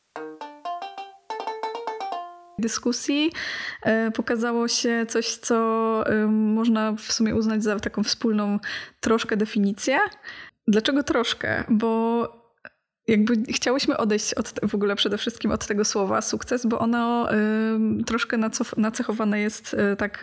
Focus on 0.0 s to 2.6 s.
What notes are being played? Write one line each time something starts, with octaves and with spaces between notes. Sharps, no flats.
D#3
D4
F4
G4
G4
A4
G4
A4
A4
A#4
A4
G4
F4